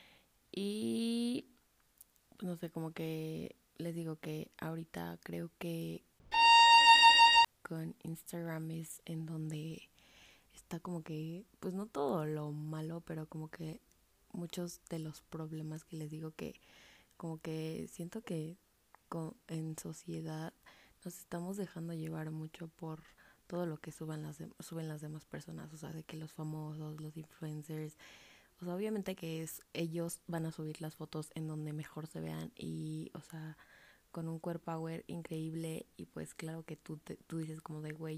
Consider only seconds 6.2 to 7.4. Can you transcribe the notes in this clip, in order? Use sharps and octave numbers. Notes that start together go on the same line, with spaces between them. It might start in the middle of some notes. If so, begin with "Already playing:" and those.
A#5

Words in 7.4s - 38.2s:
con Instagram es en donde está como que, pues no todo lo malo, pero como que muchos de los problemas que les digo que como que siento que con, en sociedad nos estamos dejando llevar mucho por todo lo que suben las, suben las demás personas, o sea, de que los famosos, los influencers, o sea, obviamente que es ellos van a subir las fotos en donde mejor se vean y, o sea, con un core power increíble y pues claro que tú tú dices como de güey,